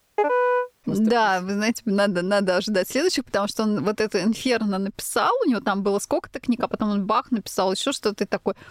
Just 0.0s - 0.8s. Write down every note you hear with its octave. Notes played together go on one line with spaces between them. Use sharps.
G#4
D4
B4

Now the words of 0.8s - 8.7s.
Да, вы знаете, надо, надо ожидать следующих, потому что он вот это «Инферно» написал, у него там было сколько-то книг, а потом он бах, написал еще что-то и такой,